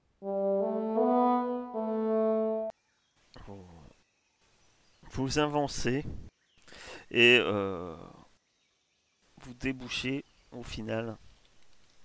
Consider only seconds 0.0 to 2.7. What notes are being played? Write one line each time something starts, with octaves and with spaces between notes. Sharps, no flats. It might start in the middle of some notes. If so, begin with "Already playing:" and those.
G3
A3
B3
A3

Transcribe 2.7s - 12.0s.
Vous, vous avancez et euh, vous débouchez au final